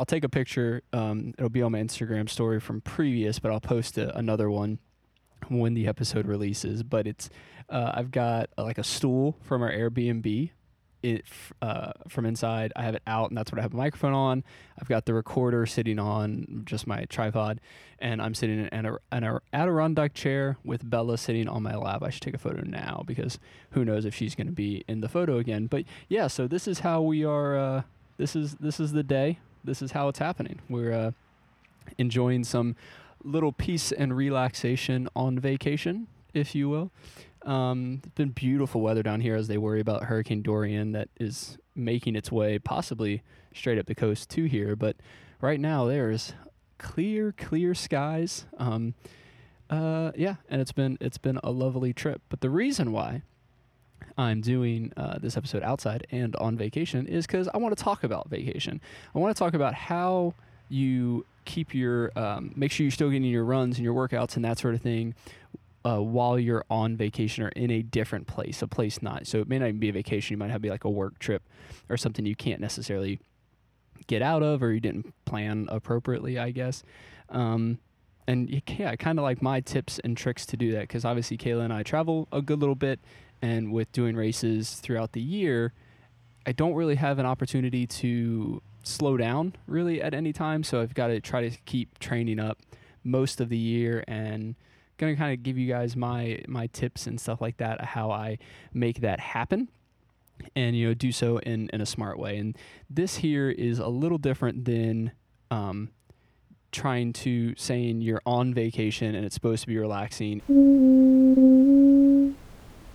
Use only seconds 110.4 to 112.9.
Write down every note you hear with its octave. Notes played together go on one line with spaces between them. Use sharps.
C#4
C4
C4
C#4